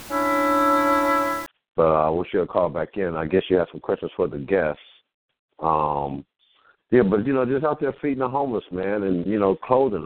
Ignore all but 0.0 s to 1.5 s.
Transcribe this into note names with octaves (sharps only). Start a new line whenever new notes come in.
C#4 D4 E4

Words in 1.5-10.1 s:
But I wish you'd call back in. I guess you have some questions for the guests. Um, yeah, but you know, just out there feeding the homeless, man, and you know, clothing